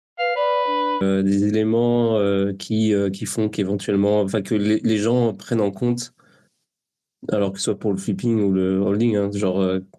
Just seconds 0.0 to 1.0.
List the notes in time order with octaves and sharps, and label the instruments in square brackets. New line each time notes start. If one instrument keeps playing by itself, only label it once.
[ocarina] B4 [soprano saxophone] F5
[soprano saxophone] B4 [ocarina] D5
[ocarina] D4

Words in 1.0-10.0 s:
éléments qui qui font qu'éventuellement, enfin que les, gens prennent en compte, alors que ce soit pour le flipping ou le holding, hein, genre